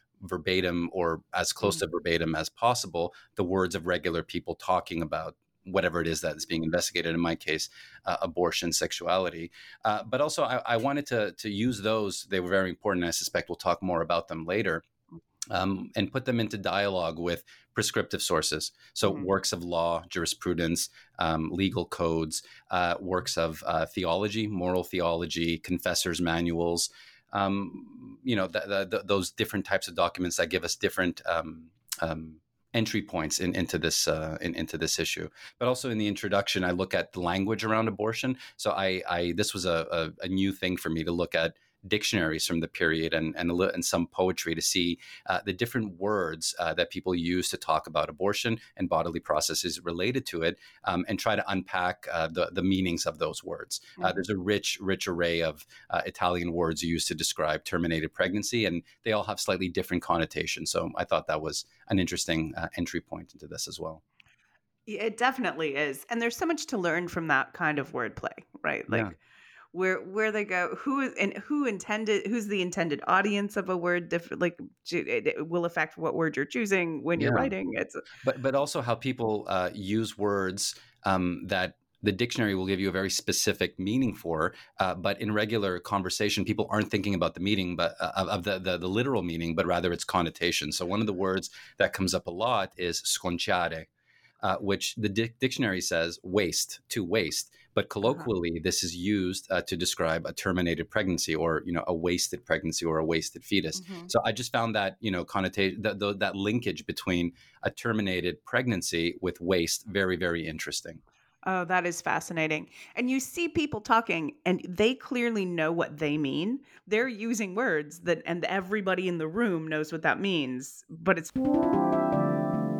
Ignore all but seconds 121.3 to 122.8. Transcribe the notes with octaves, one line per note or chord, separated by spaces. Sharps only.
C4
D4
E4
F4
E3 G3 A#3 G4
E5
D3 F3 A3 D5
D3 A3 C4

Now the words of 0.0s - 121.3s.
verbatim or as close mm-hmm. to verbatim as possible the words of regular people talking about whatever it is that is being investigated. In my case, uh, abortion, sexuality. Uh, but also, I, I, wanted to to use those. They were very important. I suspect we'll talk more about them later. Um, and put them into dialogue with prescriptive sources. So, mm-hmm. works of law, jurisprudence, um, legal codes, uh, works of uh, theology, moral theology, confessors' manuals, um, you know, the, the, the, those different types of documents that give us different um, um, entry points in, into this uh, in, into this issue. But also in the introduction, I look at the language around abortion. So I, I this was a, a, a new thing for me to look at dictionaries from the period and and, and some poetry to see uh, the different words uh, that people use to talk about abortion and bodily processes related to it, um, and try to unpack uh, the the meanings of those words. Uh, mm-hmm. there's a rich rich array of uh, Italian words used to describe terminated pregnancy, and they all have slightly different connotations. So I thought that was an interesting uh, entry point into this as well. It definitely is, and there's so much to learn from that kind of wordplay, right? Like. Yeah where where they go who is and who intended who's the intended audience of a word different like it, will affect what word you're choosing when you're writing. It's but but also how people uh, use words um, that the dictionary will give you a very specific meaning for, uh, but in regular conversation, people aren't thinking about the meaning, but uh, of the, the, the literal meaning, but rather its connotation. So one of the words that comes up a lot is sconciare, uh, which the di- dictionary says waste to waste, but uh-huh. colloquially uh-huh. this is used uh, to describe a terminated pregnancy or you know a wasted pregnancy or a wasted fetus. Mm-hmm. So I just found that you know connotation that, that linkage between a terminated pregnancy with waste very very interesting. Oh, that is fascinating. And you see people talking and they clearly know what they mean. They're using words that and everybody in the room knows what that means, but it's